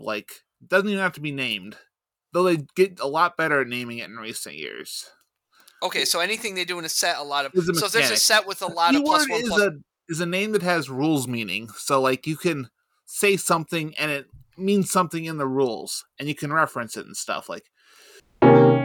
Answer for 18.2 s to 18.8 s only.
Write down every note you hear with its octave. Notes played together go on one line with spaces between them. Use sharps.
C3 D#3 A#3 C#4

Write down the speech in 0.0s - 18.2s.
Like doesn't even have to be named. Though they get a lot better at naming it in recent years. okay, so anything they do in a set, a lot of Is a so if there's a set with a lot of Keyword one is plus. a is a name that has rules meaning. So like you can say something and it means something in the rules and you can reference it and stuff like